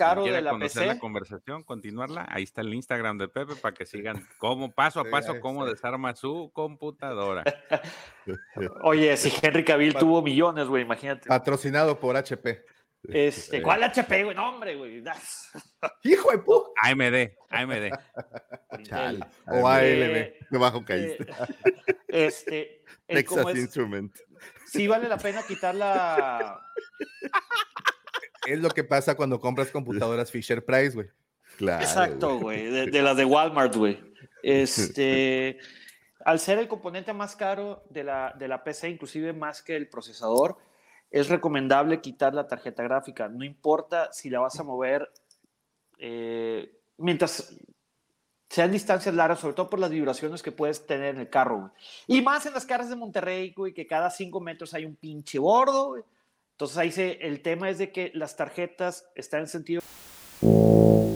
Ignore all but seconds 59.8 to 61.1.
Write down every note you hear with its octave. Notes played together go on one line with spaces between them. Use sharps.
A1